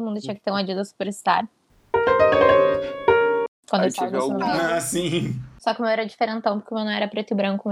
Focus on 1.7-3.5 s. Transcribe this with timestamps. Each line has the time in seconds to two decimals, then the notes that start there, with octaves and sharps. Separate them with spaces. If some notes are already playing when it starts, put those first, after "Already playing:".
1.94 A#4
2.07 C5
2.19 D#5
2.32 C#5
2.41 C5
2.49 C#5
3.08 A#4